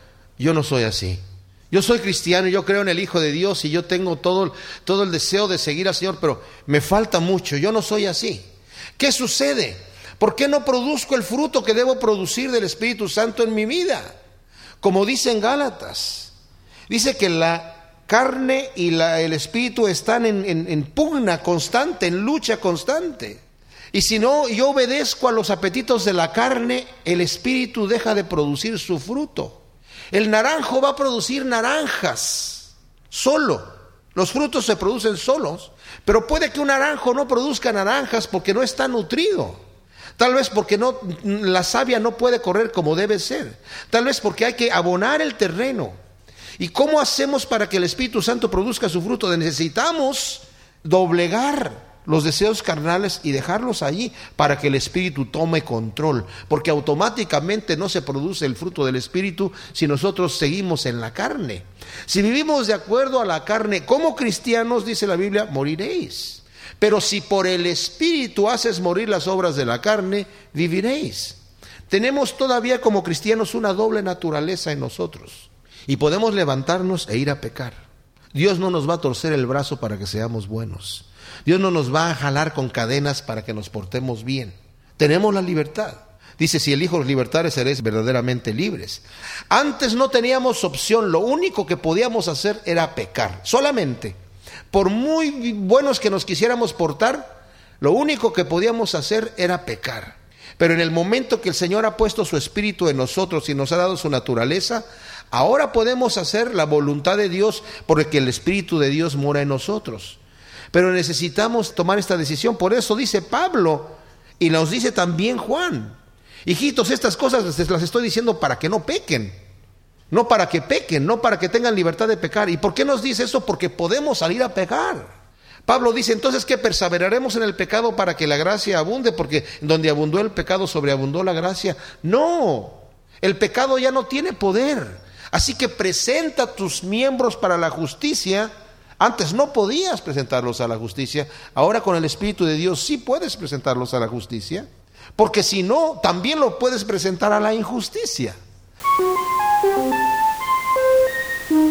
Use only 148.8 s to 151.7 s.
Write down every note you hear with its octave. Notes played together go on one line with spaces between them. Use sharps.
C#6
F#4
C6
G#5
G4
C4
A5
C6
C5
A#6
D#4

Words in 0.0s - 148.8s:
yo no soy así. Yo soy cristiano, yo creo en el Hijo de Dios y yo tengo todo, todo el deseo de seguir al Señor, pero me falta mucho, yo no soy así. ¿Qué sucede? ¿Por qué no produzco el fruto que debo producir del Espíritu Santo en mi vida? Como dice en Gálatas, dice que la carne y el espíritu están en, pugna constante, en lucha constante. Y si no yo obedezco a los apetitos de la carne, el espíritu deja de producir su fruto. El naranjo va a producir naranjas solo. Los frutos se producen solos, pero puede que un naranjo no produzca naranjas porque no está nutrido. Tal vez porque no, la savia no puede correr como debe ser. Tal vez porque hay que abonar el terreno. ¿Y cómo hacemos para que el Espíritu Santo produzca su fruto? Necesitamos doblegar los deseos carnales y dejarlos allí para que el Espíritu tome control, porque automáticamente no se produce el fruto del Espíritu si nosotros seguimos en la carne. Si vivimos de acuerdo a la carne, como cristianos, dice la Biblia, moriréis. Pero si por el Espíritu haces morir las obras de la carne, viviréis. Tenemos todavía como cristianos una doble naturaleza en nosotros y podemos levantarnos e ir a pecar. Dios no nos va a torcer el brazo para que seamos buenos. Dios no nos va a jalar con cadenas para que nos portemos bien. Tenemos la libertad. Dice, si el Hijo los libertare, seréis verdaderamente libres. Antes no teníamos opción, lo único que podíamos hacer era pecar, solamente. Por muy buenos que nos quisiéramos portar, lo único que podíamos hacer era pecar. Pero en el momento que el Señor ha puesto su espíritu en nosotros y nos ha dado su naturaleza, ahora podemos hacer la voluntad de Dios porque el espíritu de Dios mora en nosotros. Pero necesitamos tomar esta decisión. Por eso dice Pablo y nos dice también Juan. Hijitos, estas cosas las estoy diciendo para que no pequen. No para que pequen, no para que tengan libertad de pecar. ¿Y por qué nos dice eso? Porque podemos salir a pecar. Pablo dice entonces que perseveraremos en el pecado para que la gracia abunde, porque donde abundó el pecado sobreabundó la gracia. No, el pecado ya no tiene poder. Así que presenta tus miembros para la justicia. Antes no podías presentarlos a la justicia, ahora con el Espíritu de Dios sí puedes presentarlos a la justicia, porque si no, también lo puedes presentar a la injusticia.